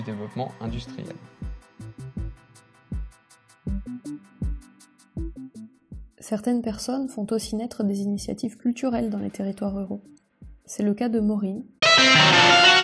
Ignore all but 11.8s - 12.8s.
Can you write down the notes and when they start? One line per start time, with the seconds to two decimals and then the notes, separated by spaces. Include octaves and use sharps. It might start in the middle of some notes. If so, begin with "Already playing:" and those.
11.83 D#5 E5
11.98 C4
12.15 D#3 F#3
12.32 F3 D4
12.50 F5
12.64 F#4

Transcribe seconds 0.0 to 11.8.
développement industriel. Certaines personnes font aussi naître des initiatives culturelles dans les territoires ruraux. C'est le cas de Maureen,